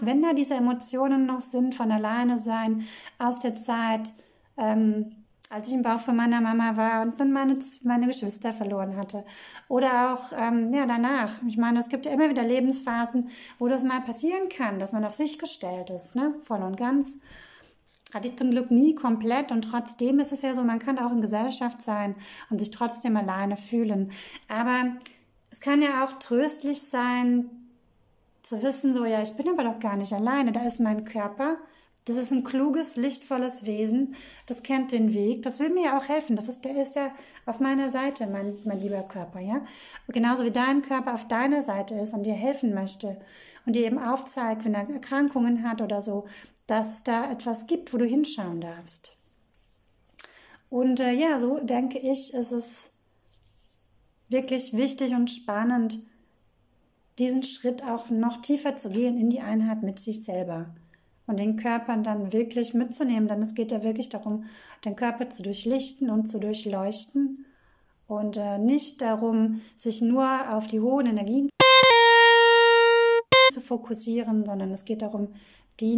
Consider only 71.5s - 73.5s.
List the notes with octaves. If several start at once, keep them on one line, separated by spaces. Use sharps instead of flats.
C5
C5
A#4
C5